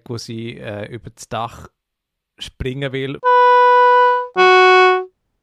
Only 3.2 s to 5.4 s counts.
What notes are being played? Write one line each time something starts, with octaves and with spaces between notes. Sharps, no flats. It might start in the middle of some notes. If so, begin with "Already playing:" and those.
B4
F#4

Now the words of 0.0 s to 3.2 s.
wo sie äh, über das Dach springen will,